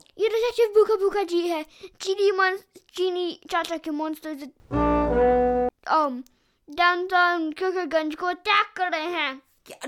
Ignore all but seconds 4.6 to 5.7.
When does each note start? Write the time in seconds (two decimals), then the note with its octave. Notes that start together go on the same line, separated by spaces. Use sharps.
4.71 A#1 D4
5.12 B3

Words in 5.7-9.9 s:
um डाउनटाउन किशनगंज को अटैक कर रहे हैं। क्या?